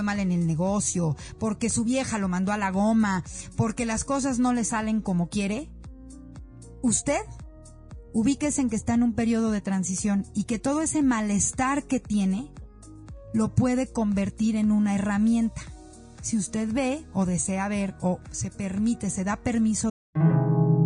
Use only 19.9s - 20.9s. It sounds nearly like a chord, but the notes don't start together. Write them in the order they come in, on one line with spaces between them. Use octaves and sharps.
D#3 E3 G#3 C3